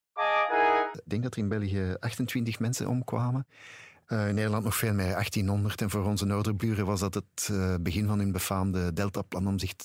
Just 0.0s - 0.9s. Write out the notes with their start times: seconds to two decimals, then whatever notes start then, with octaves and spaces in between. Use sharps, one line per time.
0.17 G#4 D#5 F5 A5 D6
0.50 D#4 E4 G#4 A#4 F#5 G#5